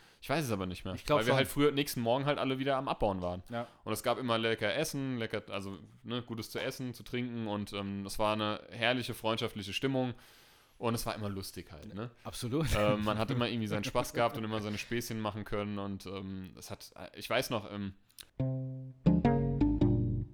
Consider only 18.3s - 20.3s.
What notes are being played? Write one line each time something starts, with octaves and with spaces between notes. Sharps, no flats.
C3
D2 F3 G#3 D4
G1 C#3 A#3
G#1 D4
F#1 A#2 G3 D4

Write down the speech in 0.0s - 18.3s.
Ich weiß es aber nicht mehr. Ich glaub Weil wir schon. halt früher nächsten Morgen halt alle wieder am Abbauen waren. Ja. Und es gab immer lecker Essen, lecker, also ne, Gutes zu essen, zu trinken und ähm, es war eine herrliche, freundschaftliche Stimmung. Und es war immer lustig halt, ne? Absolut. ähm, man hat immer irgendwie seinen Spaß gehabt und immer seine Späßchen machen können. Und ähm, es hat, ich weiß noch, ähm,